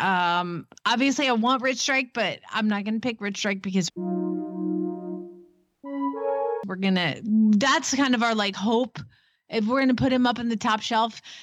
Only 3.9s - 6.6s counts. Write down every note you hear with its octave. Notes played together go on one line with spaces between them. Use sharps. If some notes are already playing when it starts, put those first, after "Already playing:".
F#3 D#4 F4
C#4 B5
A4 A#4 C#5 G#5